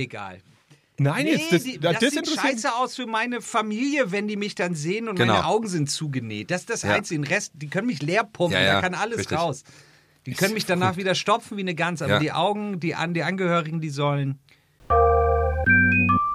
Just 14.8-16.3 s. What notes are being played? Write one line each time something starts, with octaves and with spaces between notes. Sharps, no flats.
D#2 A#4 C5 F5 G5 D6
G2 F#3 B3 G6 D7
D#7
D6